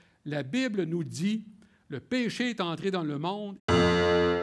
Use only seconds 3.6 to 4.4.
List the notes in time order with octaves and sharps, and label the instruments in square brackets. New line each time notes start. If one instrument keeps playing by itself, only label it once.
[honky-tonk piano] F2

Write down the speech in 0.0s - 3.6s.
La Bible nous dit, le péché est entré dans le monde